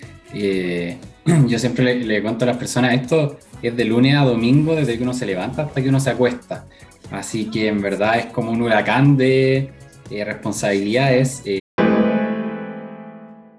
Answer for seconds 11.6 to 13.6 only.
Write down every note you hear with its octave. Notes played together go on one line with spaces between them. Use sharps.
E3 G#3 A3 C4 G4 B4